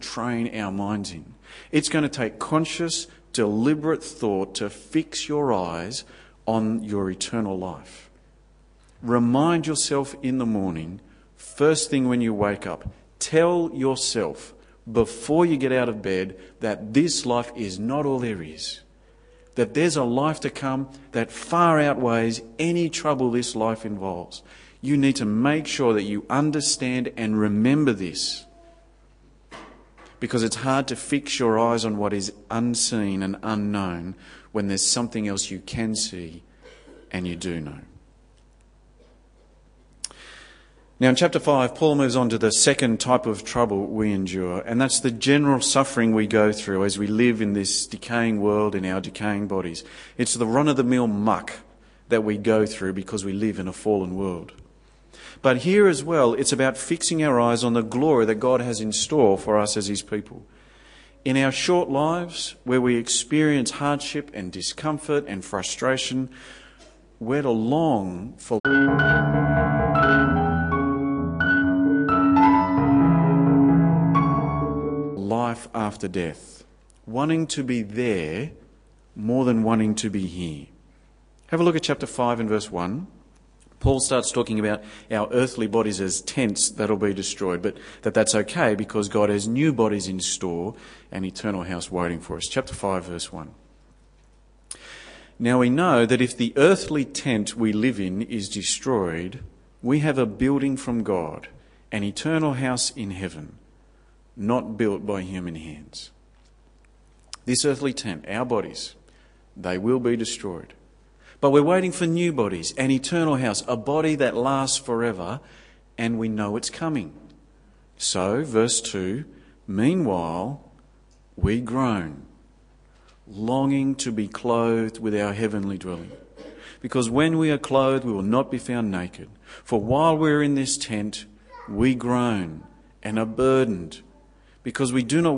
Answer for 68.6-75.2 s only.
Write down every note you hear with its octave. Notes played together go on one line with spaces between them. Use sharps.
C#3 F#6
D2
F#6
D2
D2
D2
D2
E6
C#3 F#6
E2
G5
E2
C#3 C#6
C#3
E2
F#2 F#6
F#2
D3
F#2 E6
F#2 A5
B5
F#2
C#2
E3
C#3
C#2
E3
C#2
D2 C#6
D2
D3
D3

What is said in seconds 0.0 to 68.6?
train our minds in. It's going to take conscious, deliberate thought to fix your eyes on your eternal life. Remind yourself in the morning, first thing when you wake up, tell yourself before you get out of bed that this life is not all there is. That there's a life to come that far outweighs any trouble this life involves. You need to make sure that you understand and remember this. Because it's hard to fix your eyes on what is unseen and unknown when there's something else you can see and you do know. Now, in chapter 5, Paul moves on to the second type of trouble we endure, and that's the general suffering we go through as we live in this decaying world in our decaying bodies. It's the run of the mill muck that we go through because we live in a fallen world. But here as well, it's about fixing our eyes on the glory that God has in store for us as His people. In our short lives, where we experience hardship and discomfort and frustration, we're to long for